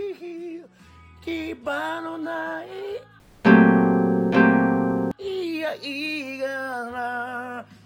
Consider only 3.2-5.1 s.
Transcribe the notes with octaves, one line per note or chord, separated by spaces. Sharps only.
A#2 F#3 A3 C4 G4
A#2 F#3 A3 C4 G4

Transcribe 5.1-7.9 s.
愛が